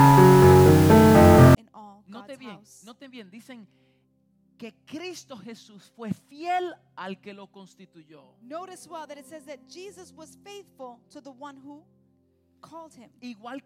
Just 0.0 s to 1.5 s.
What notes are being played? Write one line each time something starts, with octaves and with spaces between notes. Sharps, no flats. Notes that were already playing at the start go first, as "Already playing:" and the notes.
Already playing: C#3 A5
F#3
F#2
D#3
A3
F2
C3